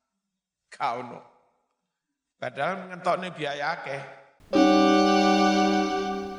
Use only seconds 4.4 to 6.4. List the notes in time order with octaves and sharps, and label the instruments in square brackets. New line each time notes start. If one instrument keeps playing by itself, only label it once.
[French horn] G3 [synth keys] C#4 D#4 C#5 [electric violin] G4 F#5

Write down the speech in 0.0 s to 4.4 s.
Kau no. Padahal nih biaya ke,